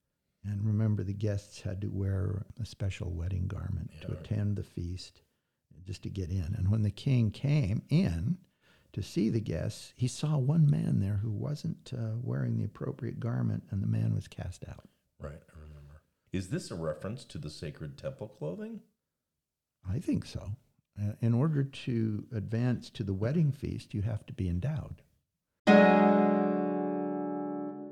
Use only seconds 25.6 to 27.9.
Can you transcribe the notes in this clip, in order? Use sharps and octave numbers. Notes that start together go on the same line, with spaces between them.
D3 F#3 G#3 D#5 G#5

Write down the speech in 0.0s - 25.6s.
And remember, the guests had to wear a special wedding garment to attend the feast, just to get in. And when the king came in to see the guests, he saw one man there who wasn't uh, wearing the appropriate garment, and the man was cast out. Right, I remember. Is this a reference to the sacred temple clothing? I think so. Uh, in order to advance to the wedding feast, you have to be endowed.